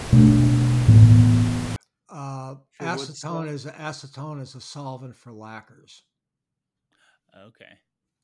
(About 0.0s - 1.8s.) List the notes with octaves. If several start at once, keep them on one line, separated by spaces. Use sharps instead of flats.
B2 A3 D4
A2 E3 B3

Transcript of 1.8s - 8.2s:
uh, acetone is acetone is a solvent for lacquers. Okay,